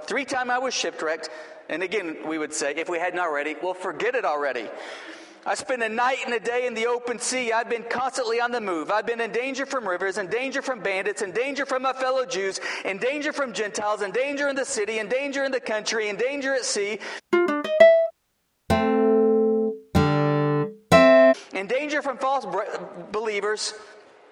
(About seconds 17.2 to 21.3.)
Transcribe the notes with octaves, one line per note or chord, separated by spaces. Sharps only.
F4
D4
D#5
E5
A3 C4
D3 G3
C4 E5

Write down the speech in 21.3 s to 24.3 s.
in danger from false believers.